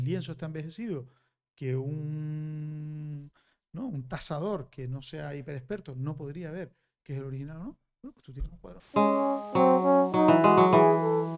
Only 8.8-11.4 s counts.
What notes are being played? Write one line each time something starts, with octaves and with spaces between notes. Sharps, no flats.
G#3 C#4
F#3 C4
C#4
F#3 D#4
E3
G#3 F#4
F#3
E3 G#4
A4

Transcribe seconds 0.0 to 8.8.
lienzo está envejecido, que un, ¿no? un tasador que no sea hiperexperto no podría ver que es el original o no. Bueno, pues tú tienes un cuadro